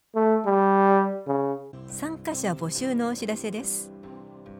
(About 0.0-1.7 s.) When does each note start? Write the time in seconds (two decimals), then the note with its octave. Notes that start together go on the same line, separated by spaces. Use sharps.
0.15 A3
0.46 G3
1.27 C#3